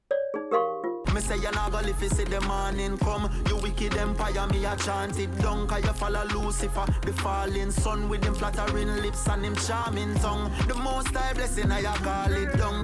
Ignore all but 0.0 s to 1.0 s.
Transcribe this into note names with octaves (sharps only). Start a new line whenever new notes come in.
C#5 D5
D#4 G#4
G4 A#4 F5 C6 C#6
F4